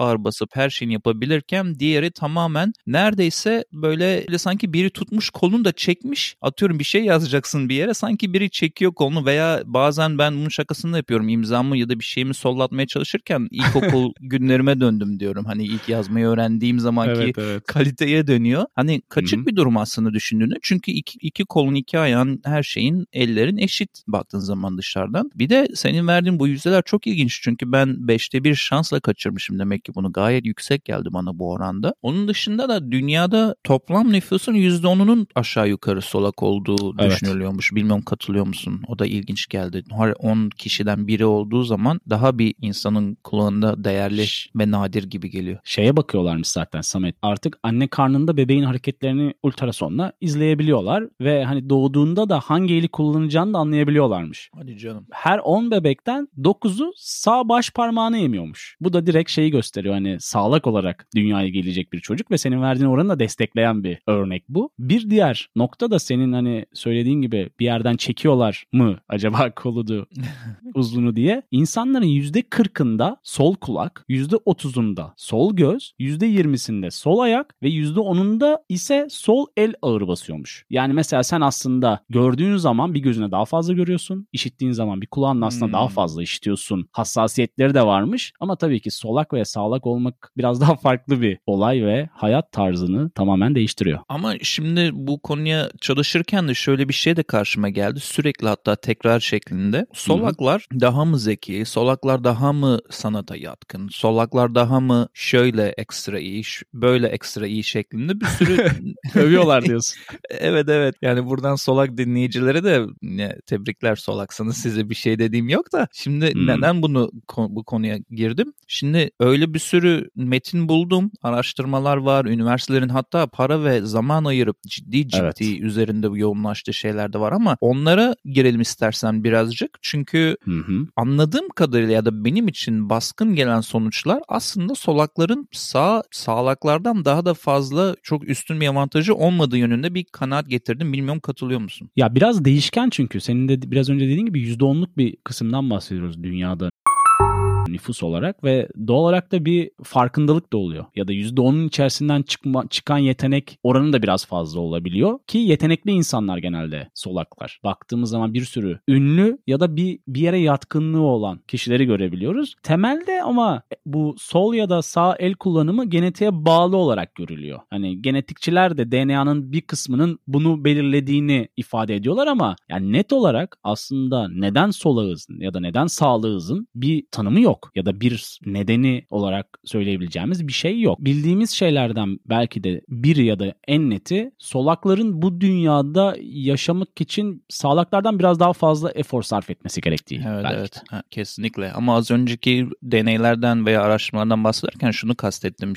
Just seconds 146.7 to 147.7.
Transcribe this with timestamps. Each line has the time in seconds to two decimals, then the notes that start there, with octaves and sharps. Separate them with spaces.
146.86 C#6
147.06 E6
147.20 G1